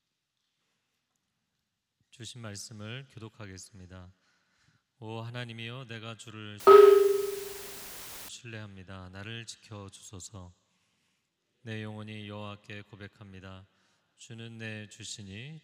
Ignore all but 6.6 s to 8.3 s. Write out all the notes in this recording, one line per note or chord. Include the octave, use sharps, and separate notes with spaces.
G4 G#4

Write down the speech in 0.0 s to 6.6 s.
주신 말씀을 교독하겠습니다. 오 하나님이여 내가 주를